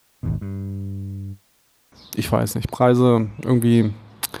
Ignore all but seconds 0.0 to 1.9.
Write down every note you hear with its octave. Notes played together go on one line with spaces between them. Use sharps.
G#1 D#2 B2
G2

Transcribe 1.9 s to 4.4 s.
ich weiß nicht. Preise irgendwie